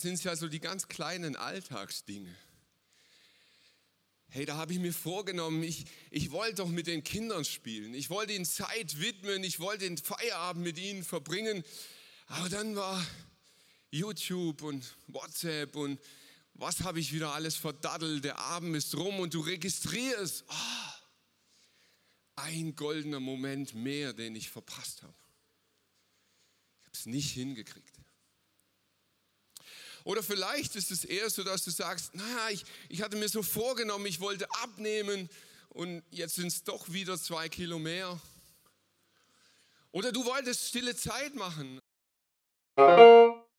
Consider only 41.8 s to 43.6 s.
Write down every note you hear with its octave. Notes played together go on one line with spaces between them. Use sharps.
C#3
F3
A#3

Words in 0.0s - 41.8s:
sind es ja so die ganz kleinen Alltagsdinge. Hey, da habe ich mir vorgenommen, ich, ich wollte doch mit den Kindern spielen. Ich wollte ihnen Zeit widmen, ich wollte den Feierabend mit ihnen verbringen. Aber dann war YouTube und WhatsApp und was habe ich wieder alles verdaddelt. Der Abend ist rum und du registrierst. Oh, ein goldener Moment mehr, den ich verpasst habe. Ich habe es nicht hingekriegt. Oder vielleicht ist es eher so, dass du sagst, naja, ich, ich hatte mir so vorgenommen, ich wollte abnehmen und jetzt sind es doch wieder zwei Kilo mehr. Oder du wolltest stille Zeit machen